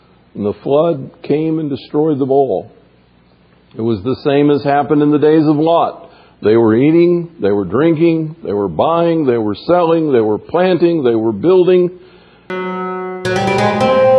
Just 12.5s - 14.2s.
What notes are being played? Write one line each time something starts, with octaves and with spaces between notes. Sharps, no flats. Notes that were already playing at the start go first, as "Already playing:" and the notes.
Already playing: F#3
F#3
G3
G3
G#3
C4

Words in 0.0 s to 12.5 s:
And the flood came and destroyed them all. It was the same as happened in the days of Lot. They were eating, they were drinking, they were buying, they were selling, they were planting, they were building.